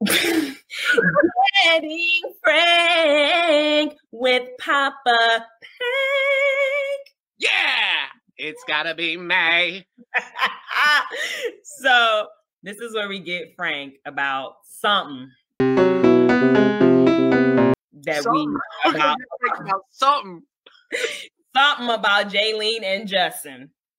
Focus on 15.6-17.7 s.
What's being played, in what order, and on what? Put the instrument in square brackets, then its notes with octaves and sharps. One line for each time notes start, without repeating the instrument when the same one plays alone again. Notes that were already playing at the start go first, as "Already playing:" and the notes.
Already playing: [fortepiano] C3
F#3
[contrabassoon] B2 [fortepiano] E4
[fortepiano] B3
[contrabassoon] C3
[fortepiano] G#3
[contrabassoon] C3 [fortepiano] F3
[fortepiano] E4
[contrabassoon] C3
[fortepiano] B3
A#2